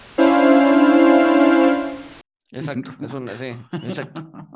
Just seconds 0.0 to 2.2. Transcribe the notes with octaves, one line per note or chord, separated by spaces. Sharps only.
C#4 D4 E4 C5 F5